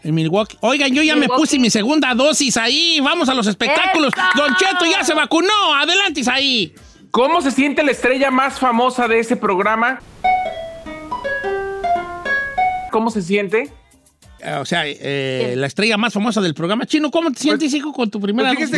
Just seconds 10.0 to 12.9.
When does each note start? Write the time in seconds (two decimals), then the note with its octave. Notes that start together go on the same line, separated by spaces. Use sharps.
10.24 F#5
10.45 E5
10.86 D#4
11.11 B5
11.24 C#5
11.44 G4
11.84 F5
11.95 F4
12.25 C#5
12.58 F#5